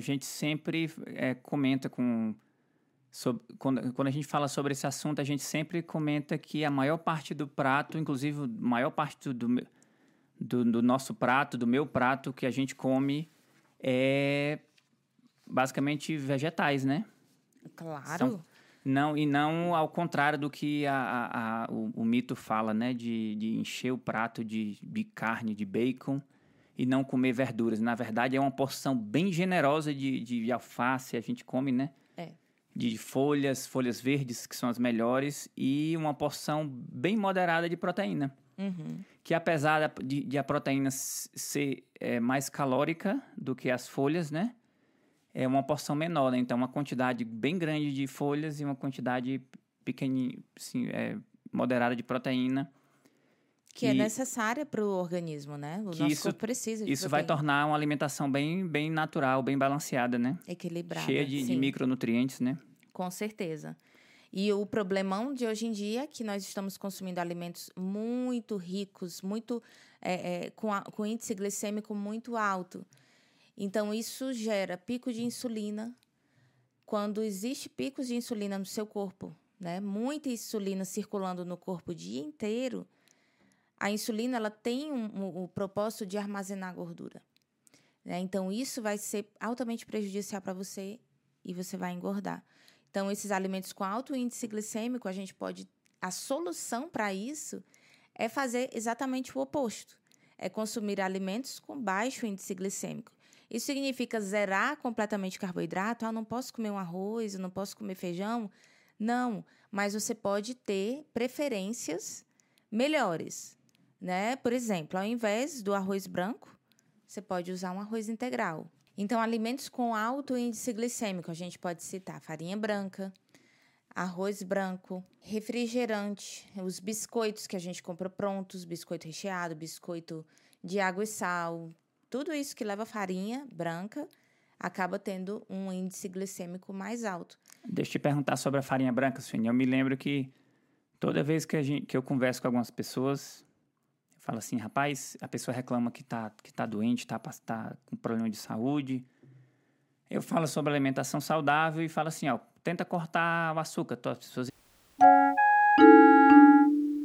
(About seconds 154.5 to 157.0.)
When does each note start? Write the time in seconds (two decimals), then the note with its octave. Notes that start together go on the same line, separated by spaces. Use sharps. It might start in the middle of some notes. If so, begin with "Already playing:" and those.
155.01 C#4 C#5 F#5
155.37 G#5
155.78 C#4 D#4 E4 A4
156.30 D4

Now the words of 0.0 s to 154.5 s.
gente sempre é, comenta com. Sobre, quando, quando a gente fala sobre esse assunto, a gente sempre comenta que a maior parte do prato, inclusive a maior parte do, do, do nosso prato, do meu prato, que a gente come é basicamente vegetais, né? Claro. São, não, e não ao contrário do que a, a, a o, o, mito fala, né? De, de encher o prato de, de carne, de bacon e não comer verduras. Na verdade, é uma porção bem generosa de, de alface, a gente come, né? É. De folhas, folhas verdes, que são as melhores, e uma porção bem moderada de proteína. Uhum. Que apesar de, de a proteína ser é, mais calórica do que as folhas, né? é uma porção menor, né? Então, uma quantidade bem grande de folhas e uma quantidade pequenininha, assim, é, moderada de proteína. Que, é que é necessária para o organismo, né? O nosso isso, corpo precisa de Isso proteína. vai tornar uma alimentação bem, bem natural, bem balanceada, né? Equilibrada. Cheia de, de micronutrientes, né? Com certeza. E o problemão de hoje em dia é que nós estamos consumindo alimentos muito ricos, muito é, é, com, a, com índice glicêmico muito alto. Então, isso gera pico de insulina. Quando existe picos de insulina no seu corpo, né, muita insulina circulando no corpo o dia inteiro, a insulina ela tem um, um, um propósito de armazenar gordura. Né? Então, isso vai ser altamente prejudicial para você e você vai engordar. Então, esses alimentos com alto índice glicêmico, a gente pode. A solução para isso é fazer exatamente o oposto: é consumir alimentos com baixo índice glicêmico. Isso significa zerar completamente carboidrato? Ah, não posso comer um arroz, não posso comer feijão? Não, mas você pode ter preferências melhores, né? Por exemplo, ao invés do arroz branco, você pode usar um arroz integral. Então, alimentos com alto índice glicêmico, a gente pode citar farinha branca, arroz branco, refrigerante, os biscoitos que a gente compra prontos, biscoito recheado, biscoito de água e sal, tudo isso que leva farinha branca acaba tendo um índice glicêmico mais alto. Deixa eu te perguntar sobre a farinha branca, Suene. Eu me lembro que toda vez que, gente, que eu converso com algumas pessoas, eu falo assim, rapaz, a pessoa reclama que tá, que tá doente, tá, tá com problema de saúde. Eu falo sobre alimentação saudável e falo assim, ó, tenta cortar o açúcar, as pessoas